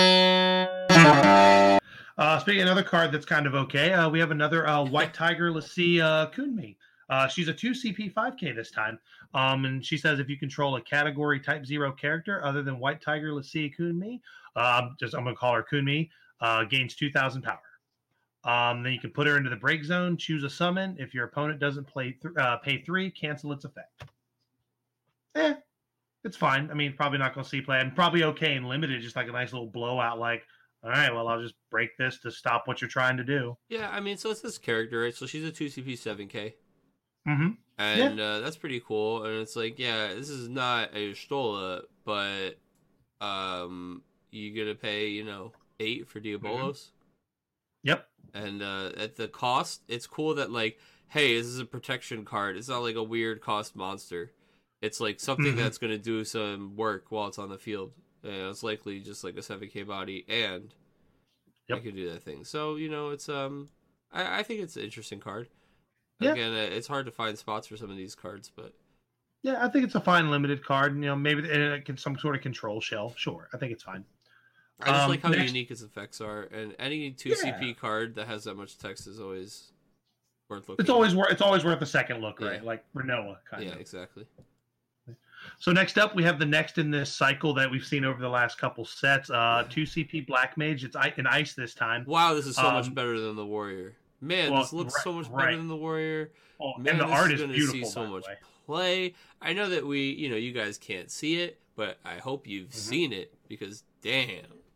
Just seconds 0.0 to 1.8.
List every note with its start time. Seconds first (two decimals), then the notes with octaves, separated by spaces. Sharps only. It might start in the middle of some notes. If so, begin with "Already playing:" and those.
Already playing: F#3
0.89 F#3
0.95 E3
1.04 D3
1.13 C#3
1.23 G2